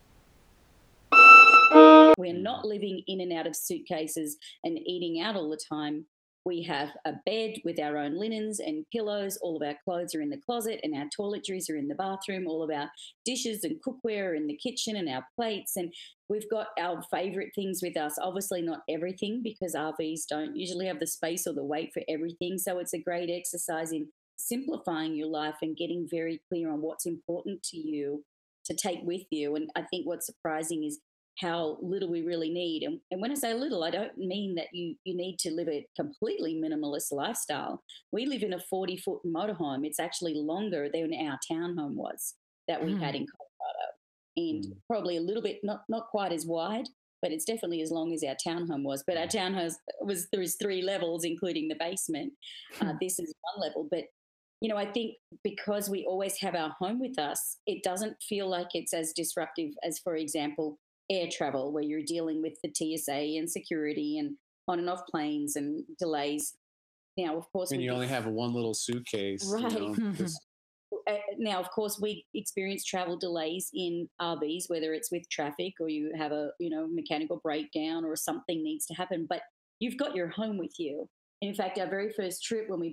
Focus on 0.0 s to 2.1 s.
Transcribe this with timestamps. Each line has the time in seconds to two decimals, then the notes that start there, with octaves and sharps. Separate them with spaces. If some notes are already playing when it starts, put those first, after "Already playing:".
1.14 E6
1.72 D#4 A#4